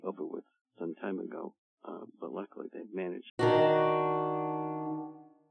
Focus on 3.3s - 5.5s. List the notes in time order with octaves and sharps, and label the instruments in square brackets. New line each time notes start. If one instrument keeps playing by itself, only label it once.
[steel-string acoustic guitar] D#3 D4 F#4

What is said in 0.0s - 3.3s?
over with some time ago. Uh, but luckily, they've managed